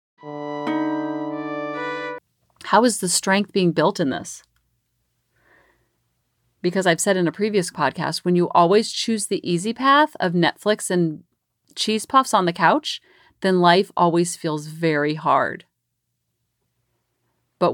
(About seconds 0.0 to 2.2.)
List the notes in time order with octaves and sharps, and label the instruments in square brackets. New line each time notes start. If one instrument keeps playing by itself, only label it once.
[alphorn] D3 [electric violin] B5
[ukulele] D#4
[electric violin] D5
[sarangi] B4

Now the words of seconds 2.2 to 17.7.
How is the strength being built in this? Because I've said in a previous podcast when you always choose the easy path of Netflix and cheese puffs on the couch, then life always feels very hard. But